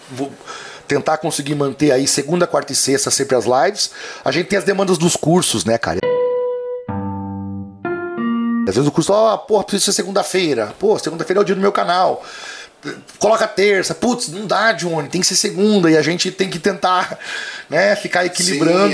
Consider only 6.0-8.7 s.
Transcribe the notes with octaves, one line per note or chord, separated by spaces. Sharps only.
B4
G2
F4
A#3